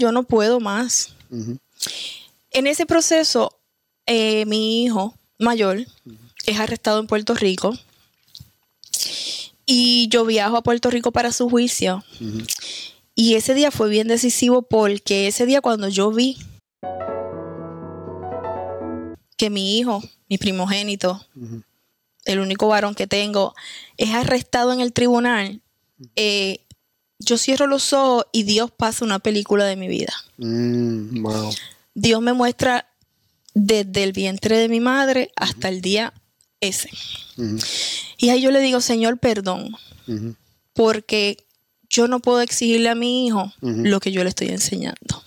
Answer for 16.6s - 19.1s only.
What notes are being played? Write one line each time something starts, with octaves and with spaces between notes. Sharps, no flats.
F#2 C#5 F#5
E5
F#2 A4 C#5
E3
E3
F#2
F#2
F#5
F#2 B4 E5
E5 A5
F#2 C#5 F#5
A4 C#5
E2 E4 A4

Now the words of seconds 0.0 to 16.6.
yo no puedo más. En ese proceso, eh, mi hijo mayor es arrestado en Puerto Rico y yo viajo a Puerto Rico para su juicio. Y ese día fue bien decisivo porque ese día cuando yo vi